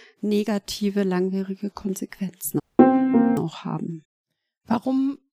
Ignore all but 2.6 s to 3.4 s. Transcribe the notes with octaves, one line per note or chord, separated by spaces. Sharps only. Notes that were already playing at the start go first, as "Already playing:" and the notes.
C4
A#3